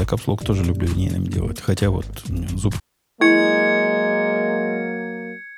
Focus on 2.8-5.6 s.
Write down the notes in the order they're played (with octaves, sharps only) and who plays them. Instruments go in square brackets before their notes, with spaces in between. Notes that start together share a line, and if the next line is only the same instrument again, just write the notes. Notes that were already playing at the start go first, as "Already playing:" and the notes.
[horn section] F#3 A#3 [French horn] G#3 [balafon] E4 [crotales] G#6 C#7